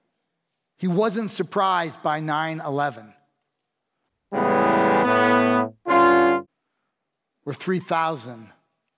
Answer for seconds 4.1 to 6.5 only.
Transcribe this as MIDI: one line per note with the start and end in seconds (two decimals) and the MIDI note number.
4.34 5.03 45
4.34 5.03 49
4.34 5.03 52
4.34 5.03 55
4.34 5.03 56
4.34 5.03 59
5.05 5.61 45
5.05 5.61 59
5.88 6.34 43
5.88 6.34 50
5.88 6.34 61
5.88 6.34 65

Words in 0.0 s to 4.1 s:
He wasn't surprised by 9 11,